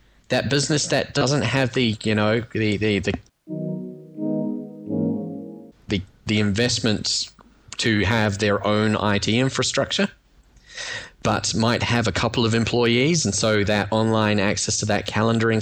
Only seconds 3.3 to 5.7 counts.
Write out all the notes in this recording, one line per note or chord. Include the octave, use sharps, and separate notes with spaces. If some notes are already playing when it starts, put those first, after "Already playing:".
D#3 F#3 B3 D#4
D#3 G#3 B3 D#4
G#2 E3 A#3 C#4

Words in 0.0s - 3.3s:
that business that doesn't have the you know the the the